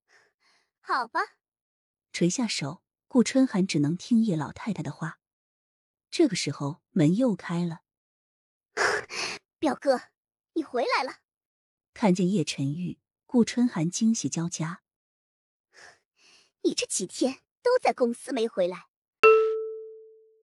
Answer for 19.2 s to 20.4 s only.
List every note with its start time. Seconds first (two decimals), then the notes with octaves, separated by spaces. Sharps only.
19.23 A4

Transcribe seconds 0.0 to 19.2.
好吧。垂下手，顾春寒只能听叶老太太的话。这个时候，门又开了。表哥，你回来了！看见叶晨玉，顾春寒惊喜交加。你这几天都在公司没回来，